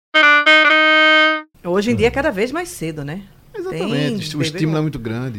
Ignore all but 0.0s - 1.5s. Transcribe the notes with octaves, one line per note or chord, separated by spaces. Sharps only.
D#4
D4
D#4
D4
D#4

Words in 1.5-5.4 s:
Hoje em dia é cada vez mais cedo, né? Exatamente, tem, o estímulo é muito grande.